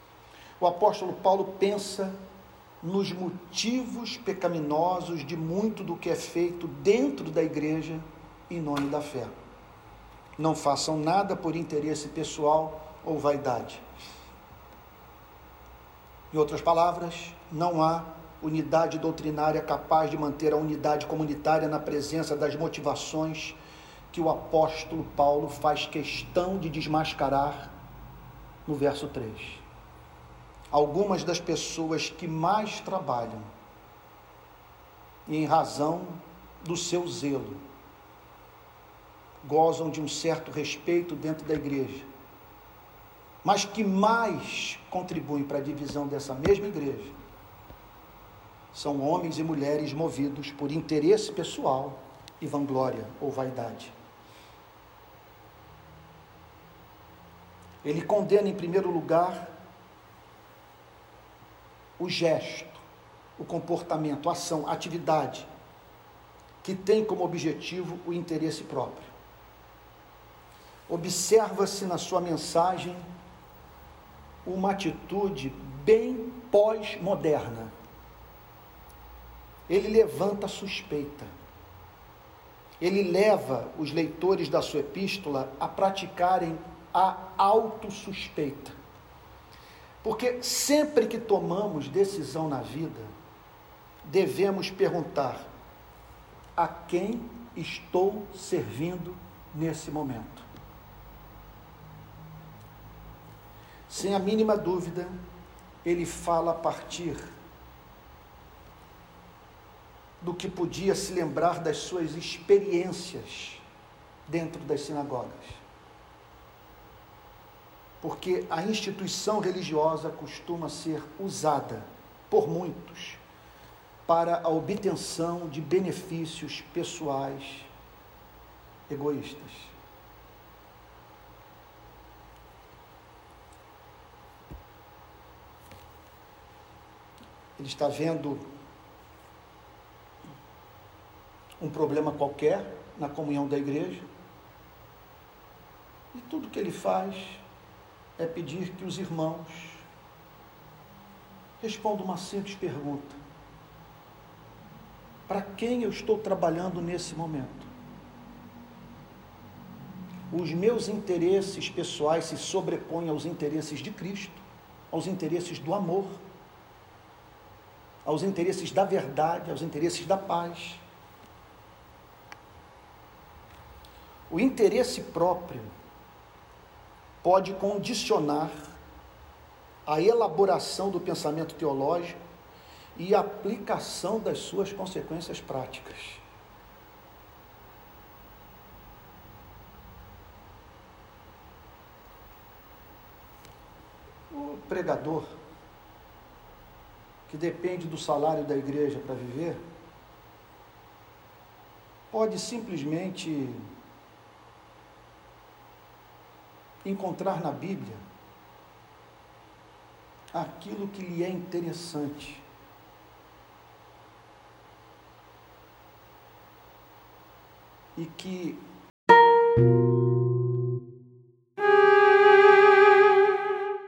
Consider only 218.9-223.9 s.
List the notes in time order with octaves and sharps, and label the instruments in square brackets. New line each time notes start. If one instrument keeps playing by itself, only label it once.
[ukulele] A#4
[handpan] B2 F4
[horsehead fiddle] G4 G#4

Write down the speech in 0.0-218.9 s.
O apóstolo Paulo pensa nos motivos pecaminosos de muito do que é feito dentro da igreja em nome da fé. Não façam nada por interesse pessoal ou vaidade. Em outras palavras, não há unidade doutrinária capaz de manter a unidade comunitária na presença das motivações que o apóstolo Paulo faz questão de desmascarar no verso 3. Algumas das pessoas que mais trabalham, em razão do seu zelo, gozam de um certo respeito dentro da igreja, mas que mais contribuem para a divisão dessa mesma igreja são homens e mulheres movidos por interesse pessoal e vanglória ou vaidade. Ele condena, em primeiro lugar, o gesto, o comportamento, a ação, a atividade, que tem como objetivo o interesse próprio. Observa-se na sua mensagem uma atitude bem pós-moderna. Ele levanta suspeita. Ele leva os leitores da sua epístola a praticarem a autossuspeita. Porque sempre que tomamos decisão na vida, devemos perguntar: a quem estou servindo nesse momento? Sem a mínima dúvida, ele fala a partir do que podia se lembrar das suas experiências dentro das sinagogas porque a instituição religiosa costuma ser usada por muitos para a obtenção de benefícios pessoais egoístas. Ele está vendo um problema qualquer na comunhão da igreja, e tudo que ele faz é pedir que os irmãos respondam uma simples pergunta: Para quem eu estou trabalhando nesse momento? Os meus interesses pessoais se sobrepõem aos interesses de Cristo, aos interesses do amor, aos interesses da verdade, aos interesses da paz. O interesse próprio pode condicionar a elaboração do pensamento teológico e a aplicação das suas consequências práticas. O pregador, que depende do salário da igreja para viver, pode simplesmente encontrar na Bíblia aquilo que lhe é interessante. E que